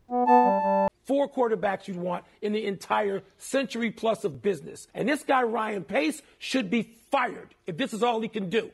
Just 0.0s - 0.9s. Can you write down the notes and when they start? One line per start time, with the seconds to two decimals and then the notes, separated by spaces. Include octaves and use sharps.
0.11 B3
0.27 B3 A5
0.45 G3
0.62 G3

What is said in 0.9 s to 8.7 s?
four quarterbacks you'd want in the entire century plus of business. And this guy, Ryan Pace, should be fired if this is all he can do.